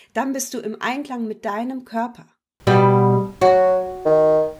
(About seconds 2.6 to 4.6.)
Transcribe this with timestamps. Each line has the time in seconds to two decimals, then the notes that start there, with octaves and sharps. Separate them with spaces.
2.67 B2 G3 G4
3.41 F#3 F#4
4.06 D#3